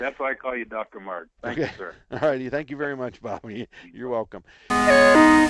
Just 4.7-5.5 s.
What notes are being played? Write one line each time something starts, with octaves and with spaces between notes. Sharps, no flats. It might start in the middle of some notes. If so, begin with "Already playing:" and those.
Already playing: G#3 B3
D#5
C#5
D#4